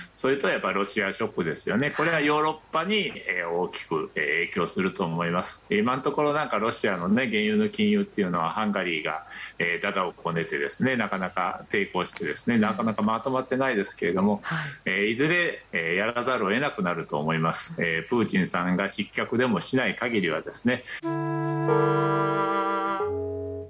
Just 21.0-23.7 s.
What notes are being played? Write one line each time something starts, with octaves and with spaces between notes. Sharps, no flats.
D3 E4
G3 A4 A#4
F#2 G#4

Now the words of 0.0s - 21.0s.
それとやっぱりロシアショックですよね。これはヨーロッパに、えー、大きく、えー、影響すると思います。今のところなんかロシアの、ね、原油の金融っていうのはハンガリーが、えー、ダダをこねてですねなかなか抵抗してですねなかなかまとまってないですけれども、はい。えー、いずれ、えー、やらざるを得なくなると思います、えー、プーチンさんが失脚でもしない限りはですね